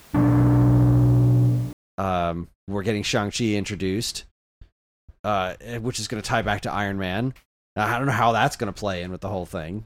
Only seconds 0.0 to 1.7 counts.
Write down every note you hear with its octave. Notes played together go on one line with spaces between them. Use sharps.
B2 F#3 D4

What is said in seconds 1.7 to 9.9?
Um, we're getting Shang Chi introduced, uh, which is going to tie back to Iron Man. I don't know how that's going to play in with the whole thing.